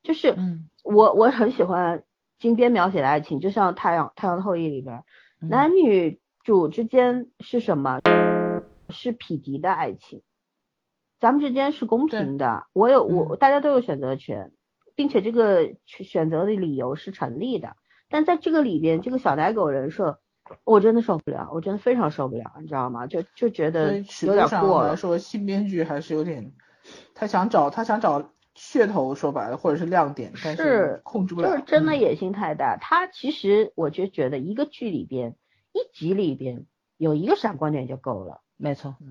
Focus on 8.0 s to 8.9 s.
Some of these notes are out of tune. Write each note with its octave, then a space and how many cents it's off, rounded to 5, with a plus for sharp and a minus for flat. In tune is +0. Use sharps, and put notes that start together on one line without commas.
F3 +0 G#3 +30 D#4 +0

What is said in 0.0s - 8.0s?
就是我我很喜欢金边描写的爱情，就像《太阳太阳的后裔》里边，男女主之间是什么？